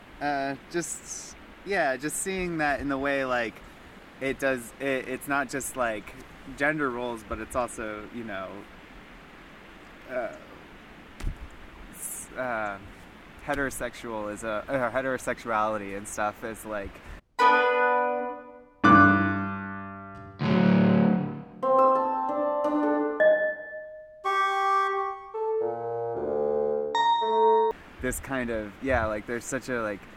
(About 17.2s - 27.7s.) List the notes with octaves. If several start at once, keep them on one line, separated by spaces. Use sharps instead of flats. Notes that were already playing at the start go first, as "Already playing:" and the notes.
B3 D4 B4 B5
G2 D6 F#6
D2 F#3
C4
E6
A5
D4
D4
A4
D#5
G4 C#6
A4
A#2
D2
A#5
A3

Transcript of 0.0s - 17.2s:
uh, just yeah just seeing that in the way like it does it, it's not just like gender roles but it's also you know uh, uh, heterosexual is a uh, heterosexuality and stuff is like